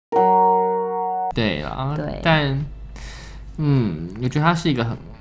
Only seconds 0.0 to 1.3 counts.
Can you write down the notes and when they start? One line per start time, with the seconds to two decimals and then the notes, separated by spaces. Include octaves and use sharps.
0.12 F#3 A#4